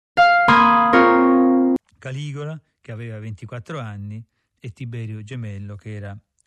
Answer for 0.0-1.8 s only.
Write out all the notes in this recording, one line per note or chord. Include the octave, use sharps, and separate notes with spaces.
F5 F6
A#3 B5 C6 D#6 G#6
C4 F4 A#4 C#5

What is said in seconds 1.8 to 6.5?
Caligola, che aveva 24 anni, e Tiberio gemello, che era